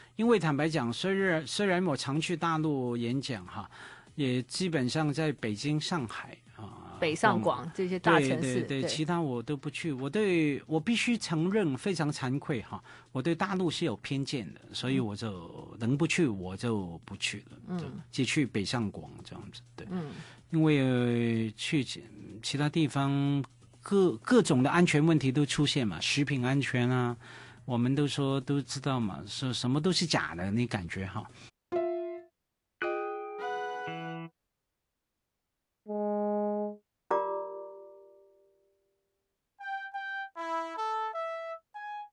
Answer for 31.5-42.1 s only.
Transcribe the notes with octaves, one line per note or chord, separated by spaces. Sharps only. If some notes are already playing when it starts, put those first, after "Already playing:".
F4 E5
F4 G#4 D#5 G5 D#6 F#6
B4 F#5
E3
G#3
F4 G4 A#4 D5 A#5 D6
G5
G5
E4
A4
E5
G#5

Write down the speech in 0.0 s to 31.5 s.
因为坦白讲，虽然虽然我常去大陆演讲哈，也基本上在北京、上海啊、北上广这些大城市，对对对，其他我都不去。我对我必须承认，非常惭愧哈，我对大陆是有偏见的，所以我就能不去我就不去了，嗯，就去北上广这样子，对，嗯，因为去其他地方。各各种的安全问题都出现嘛，食品安全啊，我们都说都知道嘛，说什么都是假的，你感觉哈，